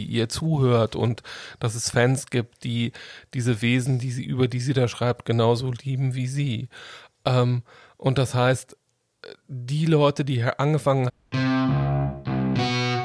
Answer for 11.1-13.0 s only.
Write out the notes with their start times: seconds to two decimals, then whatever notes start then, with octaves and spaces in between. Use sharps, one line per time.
11.34 C3
11.69 C#2
12.27 C2
12.56 B2 F#4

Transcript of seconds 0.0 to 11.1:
ihr zuhört und dass es Fans gibt, die diese Wesen, die sie, über die sie da schreibt, genauso lieben wie sie. Ähm, und das heißt, die Leute, die angefangen